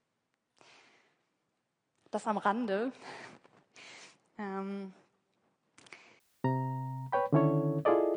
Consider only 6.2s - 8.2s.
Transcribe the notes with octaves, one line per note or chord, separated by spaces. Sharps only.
C3 A#5
B4 C#5 G5 B5
D3 D#3 C#4 E4 A4 C#5
E4 F4 G#4 A4 D5 D#5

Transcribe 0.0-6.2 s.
Das am Rande. Ähm